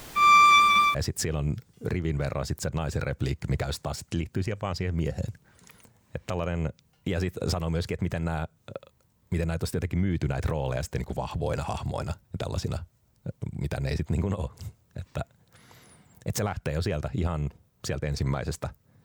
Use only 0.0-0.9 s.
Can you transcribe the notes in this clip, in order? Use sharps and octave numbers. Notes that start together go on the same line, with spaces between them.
D6